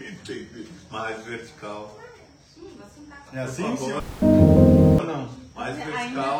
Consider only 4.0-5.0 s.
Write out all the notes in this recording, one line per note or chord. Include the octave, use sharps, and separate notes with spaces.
G1 D#4
F2 D#3
G1 C5
D#3